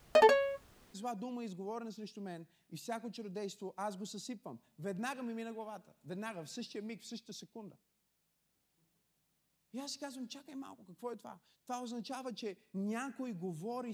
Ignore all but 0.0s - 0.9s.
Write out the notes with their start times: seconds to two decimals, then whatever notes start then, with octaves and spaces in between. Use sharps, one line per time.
0.15 D#5
0.22 A4
0.29 C#5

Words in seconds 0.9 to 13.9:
зла дума, изговорена срещу мен и всяко чародейство, аз го съсипвам. Веднага ми мина главата. Веднага, в същия миг, в същата секунда. И аз си казвам, чакай малко, какво е това? Това означава, че някой говори